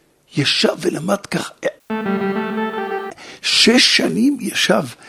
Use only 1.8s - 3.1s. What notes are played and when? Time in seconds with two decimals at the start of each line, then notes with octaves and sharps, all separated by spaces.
1.90 A3
2.06 G3
2.21 G3
2.36 A3
2.57 A4
2.73 A4
2.78 G4
2.91 G4